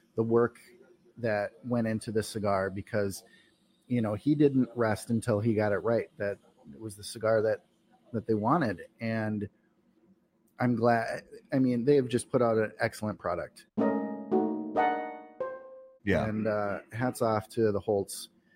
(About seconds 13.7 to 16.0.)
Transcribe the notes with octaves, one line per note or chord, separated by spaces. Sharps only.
G#3 A3 C#4 A#4 D#5
A3 A#3 D#4 F#4
D4 A#4 D#5 F#5 A5
C5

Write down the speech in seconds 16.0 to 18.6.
Yeah. and uh hats off to the Holts